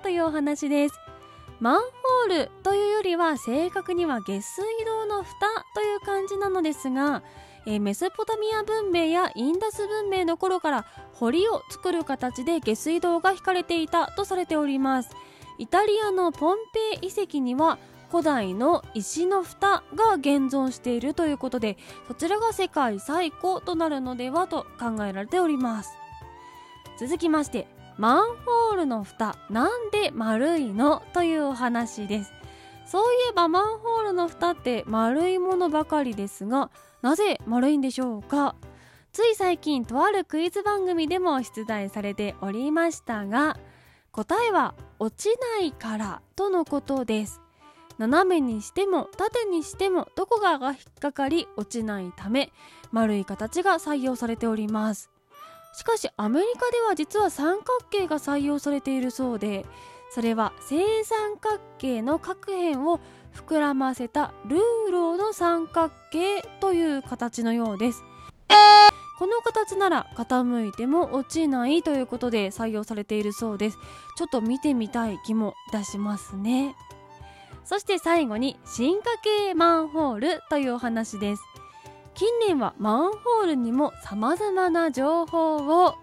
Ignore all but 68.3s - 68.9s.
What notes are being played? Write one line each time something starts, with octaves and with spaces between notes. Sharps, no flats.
G#4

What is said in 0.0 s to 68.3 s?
というお話です。マンホールというよりは正確には下水道の蓋という感じなのですが、えー、メソポタミア文明やインダス文明の頃から堀を作る形で下水道が引かれていたとされております。イタリアのポンペイ遺跡には古代の石の蓋が現存しているということでそちらが世界最古となるのではと考えられております。続きましてマンホールの蓋なんで丸いの？というお話です。そういえばマンホールの蓋って丸いものばかりですがなぜ丸いんでしょうか？つい最近とあるクイズ番組でも出題されておりましたが答えは落ちないからとのことです。斜めにしても縦にしてもどこかが引っかかり落ちないため丸い形が採用されております。しかしアメリカでは実は三角形が採用されているそうでそれは正三角形の各辺を膨らませたルーローの三角形という形のようです。